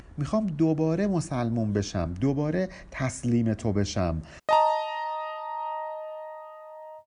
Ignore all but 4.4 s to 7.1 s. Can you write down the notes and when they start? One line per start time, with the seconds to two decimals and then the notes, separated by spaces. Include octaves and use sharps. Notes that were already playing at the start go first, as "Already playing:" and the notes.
4.49 D#5 A5 A#5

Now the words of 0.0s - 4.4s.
می‌خوام دوباره مسلمون بشم دوباره تسلیم تو بشم.